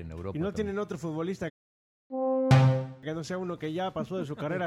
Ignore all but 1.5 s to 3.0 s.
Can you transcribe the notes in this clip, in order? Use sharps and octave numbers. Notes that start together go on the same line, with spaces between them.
C4
C3